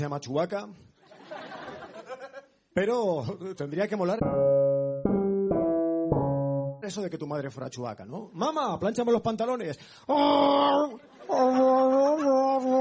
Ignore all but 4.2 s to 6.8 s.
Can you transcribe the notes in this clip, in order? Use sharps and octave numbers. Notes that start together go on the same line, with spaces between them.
C#3
G3
E3
C#3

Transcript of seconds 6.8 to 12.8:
eso de que tu madre fuera Chubaca, ¿no? Mamá, plánchame los pantalones.